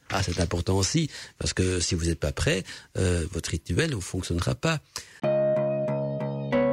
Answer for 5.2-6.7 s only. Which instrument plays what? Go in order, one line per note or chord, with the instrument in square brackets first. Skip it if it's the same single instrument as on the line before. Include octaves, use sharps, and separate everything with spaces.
[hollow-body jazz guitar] C#2 [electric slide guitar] D#5
[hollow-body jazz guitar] C#2
C#2
C#2
[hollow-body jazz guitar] B3 [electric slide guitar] C#5